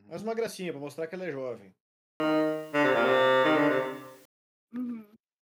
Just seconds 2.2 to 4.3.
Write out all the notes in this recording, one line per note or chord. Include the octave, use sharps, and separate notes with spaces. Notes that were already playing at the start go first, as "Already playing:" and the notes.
Already playing: D#3
D3
C3
A#2
C3
D#3
D3
C3